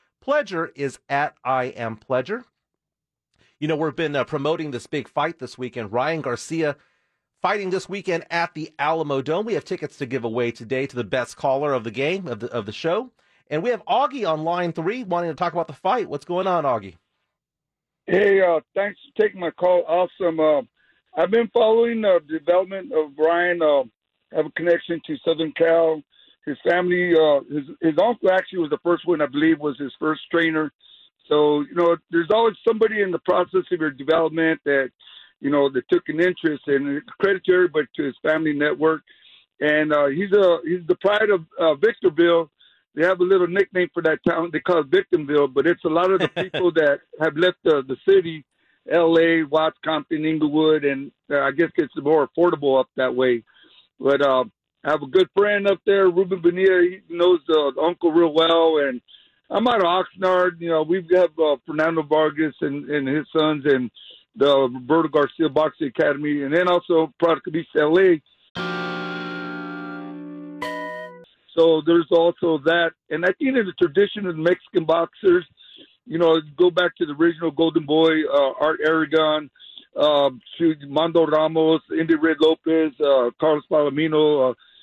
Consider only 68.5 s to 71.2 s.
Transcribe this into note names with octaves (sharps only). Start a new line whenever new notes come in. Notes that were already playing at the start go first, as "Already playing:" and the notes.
F3 A#3 D4 D#4 F#4 G4 C5 F6
B4 D#5 B5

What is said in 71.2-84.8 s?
So there's also that, and I think in the tradition of Mexican boxers, you know, go back to the original Golden Boy, uh, Art Aragon uh, to Mando Ramos, Indy Red Lopez, uh, Carlos Palomino, uh,